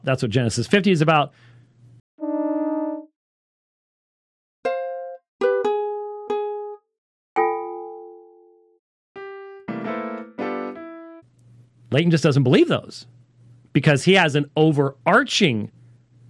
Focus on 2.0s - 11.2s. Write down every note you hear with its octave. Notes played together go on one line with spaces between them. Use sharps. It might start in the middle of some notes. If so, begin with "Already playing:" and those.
D4 D#4
C5 F5
G4 B4
G#4
G#4
F4 A4 G5 G#5
G4
C3 E3 G3 A3 A#3
A3 A#3 E4 A4 B4 C5
G3 B3 D4 F4 G4 A4
E4